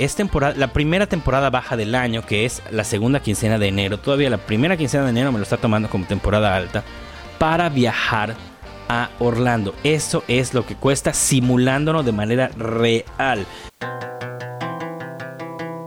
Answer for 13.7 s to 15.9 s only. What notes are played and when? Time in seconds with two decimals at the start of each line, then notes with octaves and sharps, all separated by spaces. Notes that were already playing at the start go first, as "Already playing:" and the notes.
13.81 B2 C4
14.01 B2
14.21 B2
14.40 B2
14.61 E3 C4
14.80 E3
15.00 C3
15.20 C3
15.39 E3
15.59 E3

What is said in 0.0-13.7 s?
Es temporada, la primera temporada baja del año, que es la segunda quincena de enero. Todavía la primera quincena de enero me lo está tomando como temporada alta. Para viajar a Orlando. Eso es lo que cuesta simulándonos de manera real.